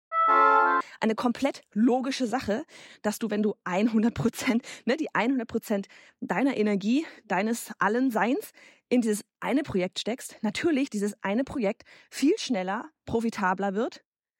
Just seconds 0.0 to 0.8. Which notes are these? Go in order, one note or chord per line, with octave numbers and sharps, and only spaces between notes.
E5
C#4 F4 A4 A5
C5